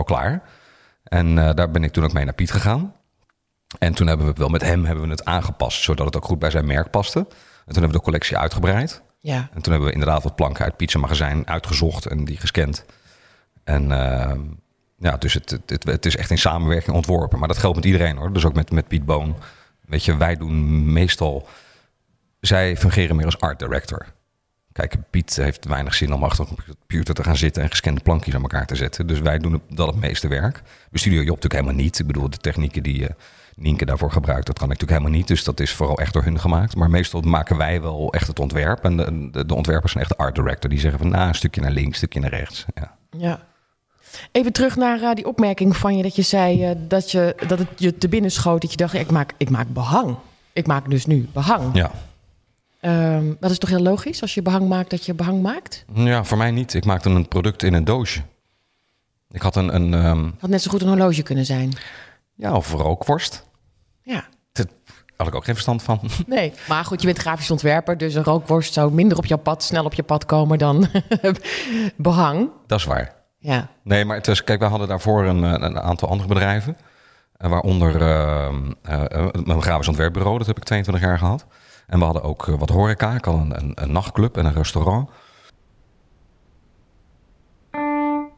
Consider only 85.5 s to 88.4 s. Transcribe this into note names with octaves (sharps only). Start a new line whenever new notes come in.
D4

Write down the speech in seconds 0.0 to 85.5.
klaar. En uh, daar ben ik toen ook mee naar Piet gegaan. En toen hebben we wel met hem hebben we het aangepast, zodat het ook goed bij zijn merk paste. En toen hebben we de collectie uitgebreid. Ja. En toen hebben we inderdaad wat planken uit Pizza Magazijn uitgezocht en die gescand. En uh, ja, dus het, het, het, is echt in samenwerking ontworpen. Maar dat geldt met iedereen hoor. Dus ook met, met Piet Boon. Weet je, wij doen meestal... Zij fungeren meer als art director. Kijk, Piet heeft weinig zin om achter een computer te gaan zitten en gescande plankjes aan elkaar te zetten. Dus wij doen dat het meeste werk. We studio Job natuurlijk helemaal niet. Ik bedoel, de technieken die uh, Nienke daarvoor gebruikt, dat kan ik natuurlijk helemaal niet. Dus dat is vooral echt door hun gemaakt. Maar meestal maken wij wel echt het ontwerp. En de, de, de ontwerpers zijn echt de art director. Die zeggen van, nou, een stukje naar links, een stukje naar rechts. Ja. ja. Even terug naar uh, die opmerking van je dat je zei uh, dat, je, dat het je te binnen schoot. Dat je dacht, ik, maak, ik maak behang. Ik maak dus nu behang. Ja. Um, dat is toch heel logisch als je behang maakt dat je behang maakt? Ja, voor mij niet. Ik maakte een product in een doosje. Ik had een... een um... Had net zo goed een horloge kunnen zijn. Ja, of rookworst. Ja. Daar had ik ook geen verstand van. Nee, maar goed, je bent grafisch ontwerper, dus een rookworst zou minder op je pad, snel op je pad komen dan behang. Dat is waar. Ja. Nee, maar het is, kijk, we hadden daarvoor een, een aantal andere bedrijven. Waaronder uh, uh, een grafisch ontwerpbureau, dat heb ik 22 jaar gehad. En we hadden ook wat horeca. Ik een, een, nachtclub en een restaurant.